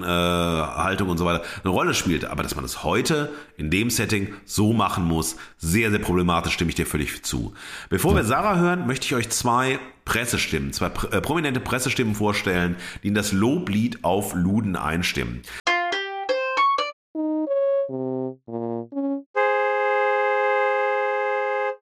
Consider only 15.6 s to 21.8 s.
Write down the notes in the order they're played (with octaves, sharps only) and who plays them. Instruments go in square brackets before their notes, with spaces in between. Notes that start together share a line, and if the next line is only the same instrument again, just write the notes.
[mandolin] F4
G4
C5
C#6
D5
[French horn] D#4
C#5
C3
A#2
C#4
[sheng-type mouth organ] G#4 C5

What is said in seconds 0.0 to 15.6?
äh, Haltung und so weiter eine Rolle spielte. Aber dass man es heute in dem Setting so machen muss, sehr, sehr problematisch, stimme ich dir völlig zu. Bevor wir Sarah hören, möchte ich euch zwei Pressestimmen, zwei äh, prominente Pressestimmen vorstellen, die in das Loblied auf Luden einstimmen.